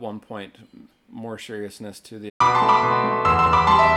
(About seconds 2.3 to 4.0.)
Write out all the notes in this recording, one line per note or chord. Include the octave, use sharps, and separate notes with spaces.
B2 B5 D6
A5 C6
A3
B5 D6
B2
A3
E2 C6 E6
C6 E6
E2
B5 D6
G3 A5 C6
E5